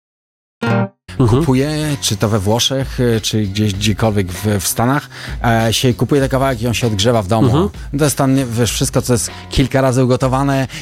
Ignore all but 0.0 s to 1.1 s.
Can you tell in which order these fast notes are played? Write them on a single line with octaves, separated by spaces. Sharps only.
A#3 A#2 G3